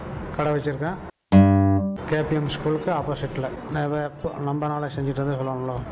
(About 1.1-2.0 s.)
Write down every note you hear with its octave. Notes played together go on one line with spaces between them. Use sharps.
G2